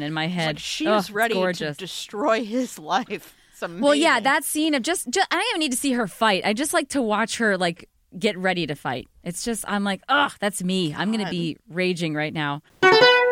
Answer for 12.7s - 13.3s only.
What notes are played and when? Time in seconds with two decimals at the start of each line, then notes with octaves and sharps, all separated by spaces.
12.83 F#4
12.92 A4
13.01 B4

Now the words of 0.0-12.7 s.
in my head. Like she oh, ready to destroy his life. Well, yeah, that scene of just, just I don't even need to see her fight. I just like to watch her like get ready to fight. It's just I'm like, ugh, that's me. I'm gonna be raging right now.